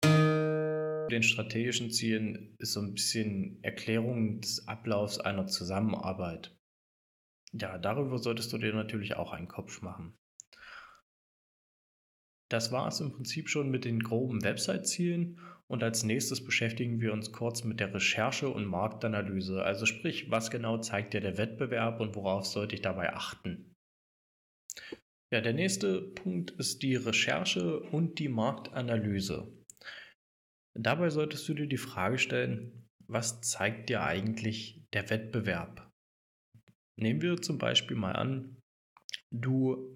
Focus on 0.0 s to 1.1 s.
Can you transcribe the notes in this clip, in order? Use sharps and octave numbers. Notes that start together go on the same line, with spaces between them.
D#3